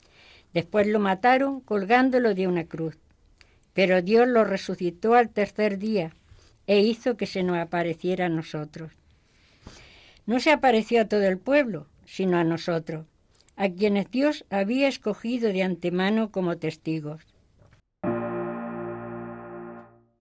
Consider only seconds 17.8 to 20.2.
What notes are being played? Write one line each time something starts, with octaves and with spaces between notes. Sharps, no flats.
A#1 A#2